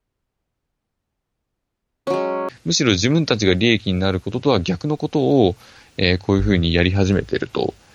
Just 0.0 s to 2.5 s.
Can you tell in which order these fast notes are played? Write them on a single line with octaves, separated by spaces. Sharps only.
C#4 F#3 G#3